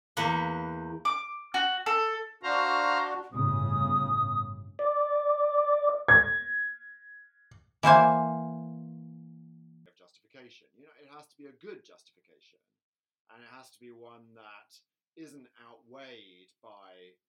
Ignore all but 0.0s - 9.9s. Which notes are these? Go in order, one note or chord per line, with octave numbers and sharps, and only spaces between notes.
E2 A#3 B4 F#5
D6
F#4
A4
D4 F#4 C5 F5 A#5
G1 A2 C#3 D#6
D5
G#6
E3 A#3 C5 G#5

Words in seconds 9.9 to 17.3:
of justification. You know, it has to be a good justification, and it has to be one that isn't outweighed by